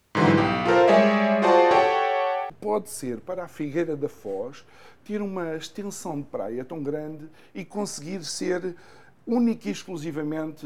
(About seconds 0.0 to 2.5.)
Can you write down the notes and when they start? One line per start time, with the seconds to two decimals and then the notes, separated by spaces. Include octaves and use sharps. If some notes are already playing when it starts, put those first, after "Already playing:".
0.15 G#2 D3 E3 F#3 G3
0.37 B1 G4
0.65 F4 A4 A#4 C5
0.88 G3 G#3 G#4 C#5 D5 E5
1.42 F4 F#4 G#4 C5 D5 A5
1.71 G4 A4 C#5 F#5 G5